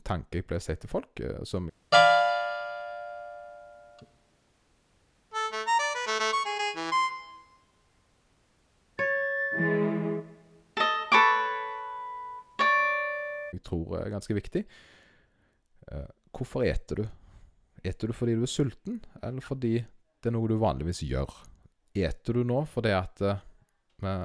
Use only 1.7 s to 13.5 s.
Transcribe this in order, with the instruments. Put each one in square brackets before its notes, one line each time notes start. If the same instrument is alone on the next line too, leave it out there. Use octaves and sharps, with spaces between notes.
[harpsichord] D5 F5 G#5 B5 D6
[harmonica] A4
A3
A#5
D5
B4
A3
A3
C#6
G#4
G#4
E3
C6
[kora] C#5 [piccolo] A6
[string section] E3 G#3
[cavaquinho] A4 D#5
A4 B4 C#5 D6
C#5 D5